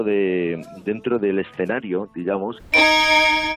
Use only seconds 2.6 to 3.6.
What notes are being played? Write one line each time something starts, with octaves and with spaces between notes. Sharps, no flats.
D#4 G#6 D7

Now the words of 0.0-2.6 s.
de dentro del escenario, digamos,